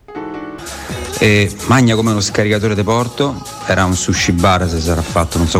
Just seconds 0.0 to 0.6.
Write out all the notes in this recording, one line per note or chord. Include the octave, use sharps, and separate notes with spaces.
G#4
G#2 E3 F#4 A4
D4 F#4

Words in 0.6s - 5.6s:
e magna come uno scaricatore di porto, era un sushi bar, si sarà fatto non so